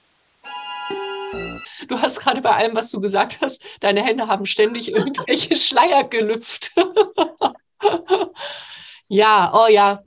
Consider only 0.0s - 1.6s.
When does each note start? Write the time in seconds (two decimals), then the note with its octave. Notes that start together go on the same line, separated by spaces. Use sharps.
0.47 G#5 B5 F6
0.90 G4
1.33 A#1 E6 F6 B6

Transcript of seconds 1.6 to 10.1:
Du hast gerade bei allem, was du gesagt hast, deine Hände haben ständig irgendwelche Schleier gelüpft. Ja, oh ja.